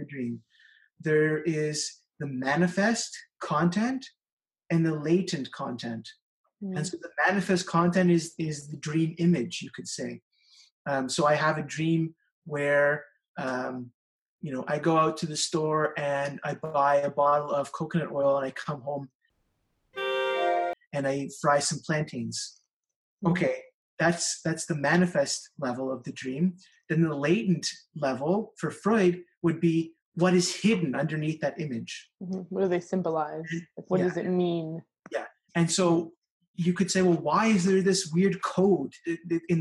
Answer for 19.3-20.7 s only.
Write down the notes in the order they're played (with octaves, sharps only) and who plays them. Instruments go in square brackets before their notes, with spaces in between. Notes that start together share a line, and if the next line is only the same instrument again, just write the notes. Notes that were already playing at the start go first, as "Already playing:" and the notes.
[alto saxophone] G4 [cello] A#4 C5
[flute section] F4 D#5 F5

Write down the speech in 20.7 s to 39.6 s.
and I fry some plantains. Mm. Okay, that's that's the manifest level of the dream then the latent level for freud would be what is hidden underneath that image mm-hmm. what do they symbolize what yeah. does it mean yeah and so you could say well why is there this weird code in